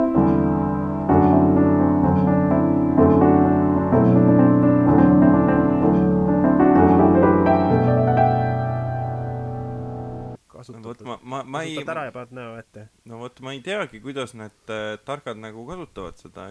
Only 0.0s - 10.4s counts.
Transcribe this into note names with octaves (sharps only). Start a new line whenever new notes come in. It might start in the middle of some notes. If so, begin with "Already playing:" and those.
Already playing: C4 E4
E2 D3 G3
F#2 D3 A3 D4 F#4
C4 E4
D4
C4
F#2 D3 F#3 C4
D4
C4 E4
F#2 D3 A3 C4 E4
D4 F#4
D4
D4
B2 F#3 A3 C4 E4
D4
D4
C4
D4
E2 D3 F#3 A3 D4
C4
D4
C4 E4
D4
C4
D4
E2 D3 F#3 A3
D4
C4 E4
D4 F#4
F#2 E3 A3 D4 F#4
E4 G4
C5
G4 B4
E5 G5
B2 A3
D5
E5
F#5
E5 G5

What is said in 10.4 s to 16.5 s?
vot kasutad, ma, ma, ma ei kasutad, ära ja paned näo ette no vot ma ei teagi, kuidas need äh, targad nagu kasutavad seda,